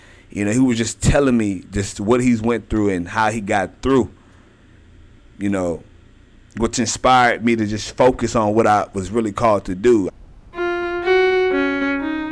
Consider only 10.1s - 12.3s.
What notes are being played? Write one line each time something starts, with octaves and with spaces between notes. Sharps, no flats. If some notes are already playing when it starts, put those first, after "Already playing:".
F4
F#4
C#4
D#4